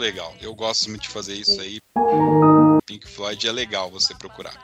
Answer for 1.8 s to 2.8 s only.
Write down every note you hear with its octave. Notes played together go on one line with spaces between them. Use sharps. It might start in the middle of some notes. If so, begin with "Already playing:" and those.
A#3 G#5
D#3
A#5
D#3
D#4 D#6
A#3